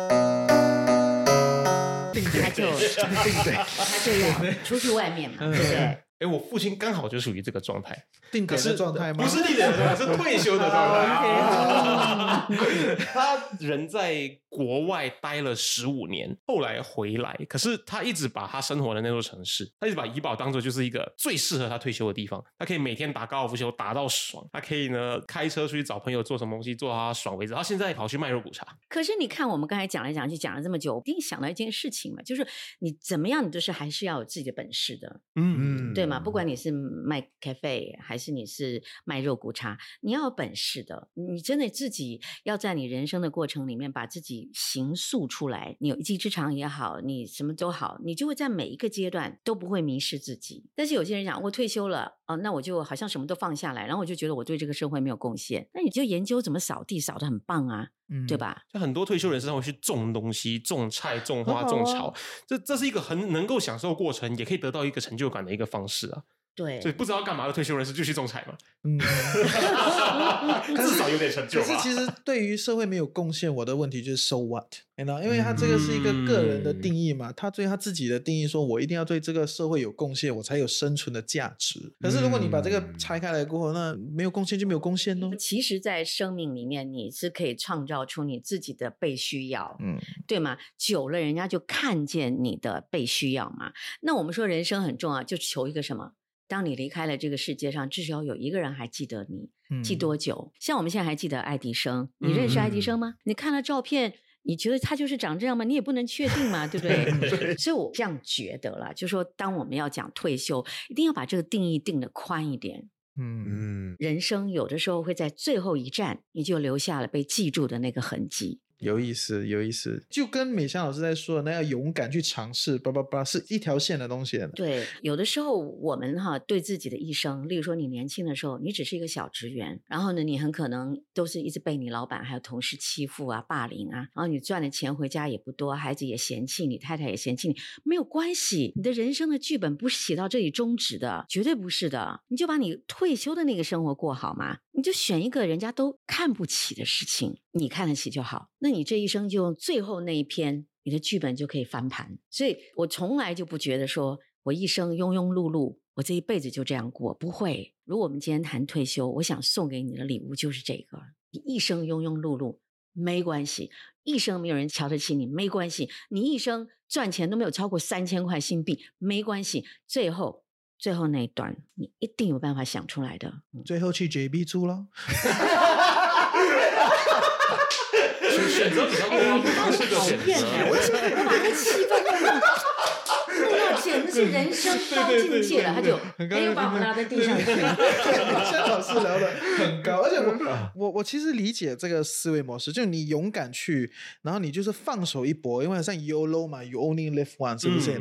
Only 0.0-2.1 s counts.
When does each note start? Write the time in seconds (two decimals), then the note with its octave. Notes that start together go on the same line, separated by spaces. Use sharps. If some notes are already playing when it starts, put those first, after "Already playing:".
Already playing: F#3
0.10 B2
0.49 B2 D4
0.87 B2
1.27 C#3 E4
1.65 F#3